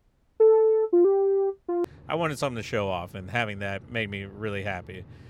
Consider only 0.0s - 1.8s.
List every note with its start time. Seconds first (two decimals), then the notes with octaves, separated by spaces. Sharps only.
0.40 A4
0.93 F4
1.05 G4
1.68 F4